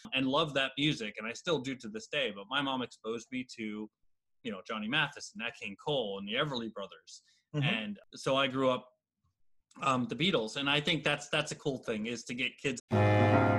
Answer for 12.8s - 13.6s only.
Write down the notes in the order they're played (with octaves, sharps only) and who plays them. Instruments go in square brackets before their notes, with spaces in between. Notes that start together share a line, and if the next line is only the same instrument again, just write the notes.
[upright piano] B1 B2 [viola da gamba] G#2
[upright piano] B1 B2
C#2 C#3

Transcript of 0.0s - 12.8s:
and loved that music, and I still do to this day. But my mom exposed me to, you know, Johnny Mathis and Nat King Cole and the Everly Brothers. Mhm. And so I grew up um, the Beatles, and I think that's that's a cool thing is to get kids